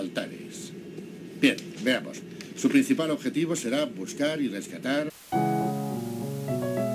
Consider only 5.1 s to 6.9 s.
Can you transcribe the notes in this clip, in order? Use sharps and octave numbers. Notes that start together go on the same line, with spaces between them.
C#3 E3 G#3 F#5
C#3 G#3
A#2 F#3
C#3 G#3
B2 F#3 E5
C#5
B2 G#3 E5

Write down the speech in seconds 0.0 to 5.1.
altares. Bien, veamos. Su principal objetivo será buscar y rescatar